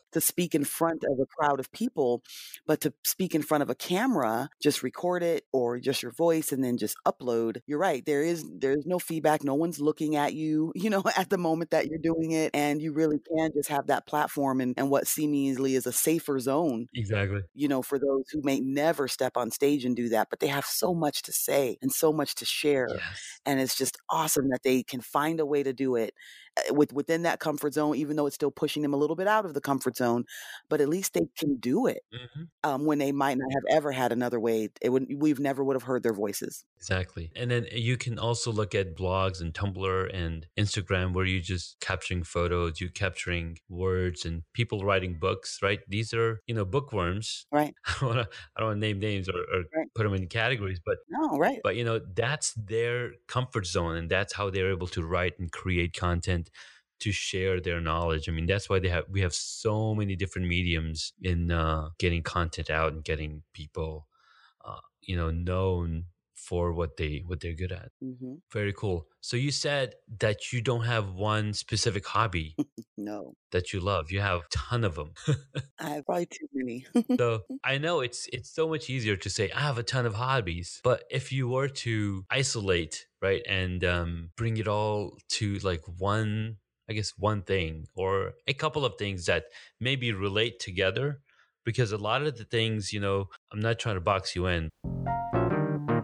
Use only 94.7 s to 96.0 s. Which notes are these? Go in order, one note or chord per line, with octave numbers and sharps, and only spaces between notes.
F1
F5 A#5
A#1 C#4 F4 F#4 E5
D3 D#3 G3
A#2 D#3 A#3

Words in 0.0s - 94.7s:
To speak in front of a crowd of people, but to speak in front of a camera, just record it or just your voice and then just upload. You're right, there is there's no feedback, no one's looking at you, you know, at the moment that you're doing it, and you really can just have that platform and and what seemingly is a safer zone, Exactly. you know, for those who may never step on stage and do that, but they have so much to say and so much to share, Yes. And it's just awesome that they can find a way to do it, with within that comfort zone, even though it's still pushing them a little bit out of the comfort zone, but at least they can do it, Mhm. um, when they might not have ever had another way. It would we've never would have heard their voices. Exactly. And then you can also look at blogs and Tumblr and Instagram where you're just capturing photos, you're capturing words and people writing books, right? These are, you know, bookworms. Right. I don't don't wanna name names or, or Right. put them in categories, but No, right. but you know, that's their comfort zone and that's how they're able to write and create content to share their knowledge. I mean, that's why they have we have so many different mediums in uh, getting content out and getting people, uh, you know, known for what they what they're good at. Mhm. Very cool. So you said that you don't have one specific hobby No. that you love. You have a ton of them. I have probably too many. so I know it's it's so much easier to say I have a ton of hobbies, but if you were to isolate, right, and um, bring it all to like one, I guess one thing or a couple of things that maybe relate together, because a lot of the things, you know, I'm not trying to box you in,